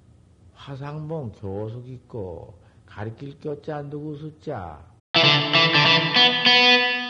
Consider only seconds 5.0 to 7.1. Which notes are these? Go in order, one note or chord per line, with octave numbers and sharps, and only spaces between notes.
E3
D3
E3
D3
E3
B3
B3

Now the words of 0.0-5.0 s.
화상봉 교숙 있고 가리킬 교자 누구 숫자